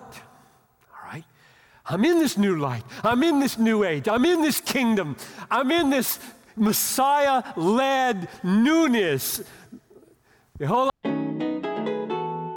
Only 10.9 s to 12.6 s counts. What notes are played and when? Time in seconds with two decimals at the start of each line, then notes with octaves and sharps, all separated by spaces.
11.05 D#3 F#3 A3 C#4
11.40 F#2 B3 D#4
11.63 E4 G#4
11.75 D#3 F#3 A3
11.86 G#4 B4
12.10 E2 F#4 A4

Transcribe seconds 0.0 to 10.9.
all right? I'm in this new light. I'm in this new age. I'm in this kingdom. I'm in this Messiah led newness Behold,